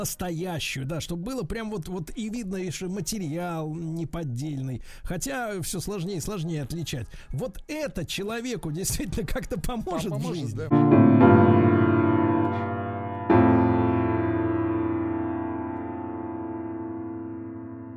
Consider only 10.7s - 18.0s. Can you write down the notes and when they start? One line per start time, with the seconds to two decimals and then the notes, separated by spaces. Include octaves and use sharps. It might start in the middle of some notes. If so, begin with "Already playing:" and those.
Already playing: A#2 D3
10.91 A2 C3
11.20 G2 A#2
13.30 F2 A2